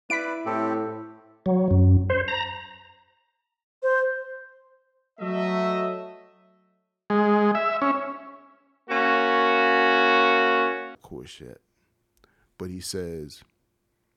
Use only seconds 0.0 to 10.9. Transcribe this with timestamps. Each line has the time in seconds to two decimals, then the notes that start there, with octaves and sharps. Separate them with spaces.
0.10 E4 B4 D5 B6 D7
0.46 A2 C4 G4 A4
1.46 F#3
1.71 F#2
2.10 C5
2.28 A#5
3.83 C5
5.20 F#3 A3 D#5 E5
7.10 G#3
7.55 E5
7.82 C#4
8.89 A#3 C#4 F#4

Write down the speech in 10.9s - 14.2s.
course yet, but he says,